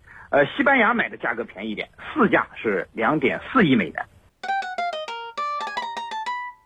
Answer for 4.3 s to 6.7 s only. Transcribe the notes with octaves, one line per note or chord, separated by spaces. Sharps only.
F#5
G5
F#5
F5
D#5
A#4
D5
A5
G#5
B5
A#5
A#5
A5
B5